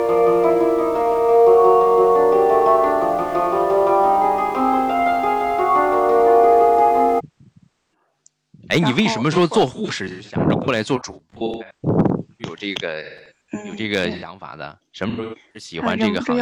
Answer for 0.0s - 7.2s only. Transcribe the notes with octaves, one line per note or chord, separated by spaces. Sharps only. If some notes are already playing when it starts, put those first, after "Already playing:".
Already playing: F4 A#4 D5
F3
F3
E4
E4
D#4
A#3
A#3
A#3
F#3
F#3
A#3
F#3
D4
G4
A3
A3
D4
F3
F3
F3
G3
G3
G3
D#4
G#4
G#4
C4
C5
F5
F5
G#4
F5
F#4
D4
A#3
A#3
F4
G#4
G#4
G#4
C4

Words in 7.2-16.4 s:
哎，你为什么说做护士就想着过来做主播？有这个？有这个想法的，什么时候喜欢这个行业？